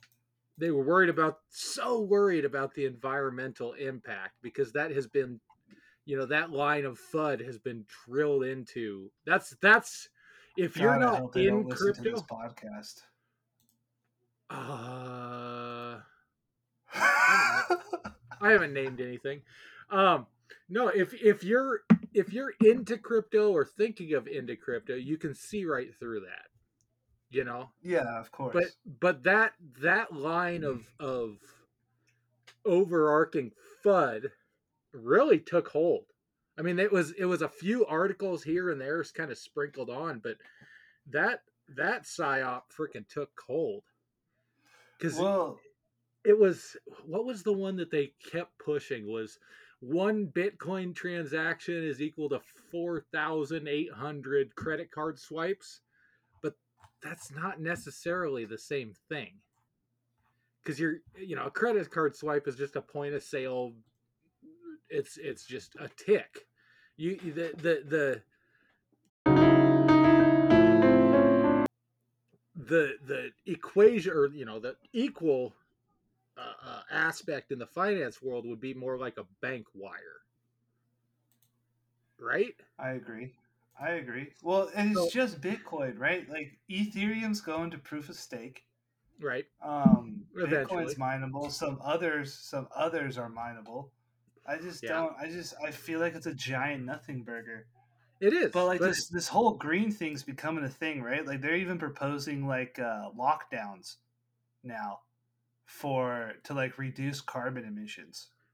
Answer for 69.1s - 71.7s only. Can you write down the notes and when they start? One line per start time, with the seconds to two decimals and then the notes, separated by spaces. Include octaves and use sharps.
69.26 C#3 F#3 D#4
69.36 D#4
69.41 E4
69.88 D#4
70.04 E4
70.20 D#4
70.50 A2 F3 E4
70.82 C4
71.13 C#4
71.44 D4